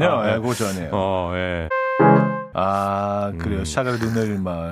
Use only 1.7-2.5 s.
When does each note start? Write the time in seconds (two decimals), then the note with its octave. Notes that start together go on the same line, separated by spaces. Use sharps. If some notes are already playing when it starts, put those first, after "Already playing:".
Already playing: C5
1.99 C#3 E3 G#3